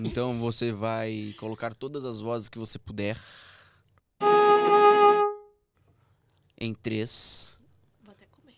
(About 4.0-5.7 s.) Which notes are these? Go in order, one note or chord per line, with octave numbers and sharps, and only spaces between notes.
G#4
G#4